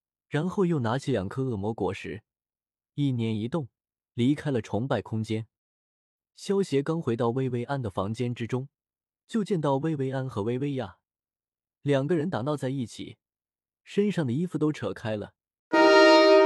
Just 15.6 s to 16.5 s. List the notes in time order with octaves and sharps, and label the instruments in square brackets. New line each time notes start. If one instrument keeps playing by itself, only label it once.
[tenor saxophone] D#4 [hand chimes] E4 [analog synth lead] G4 [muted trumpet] A#4